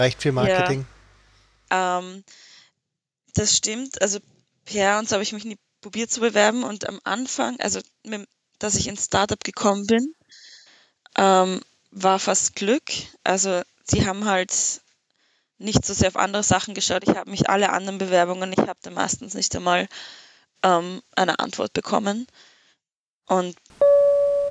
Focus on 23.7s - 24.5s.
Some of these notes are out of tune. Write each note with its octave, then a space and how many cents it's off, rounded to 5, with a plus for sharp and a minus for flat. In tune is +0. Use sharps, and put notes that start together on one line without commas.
C#5 +45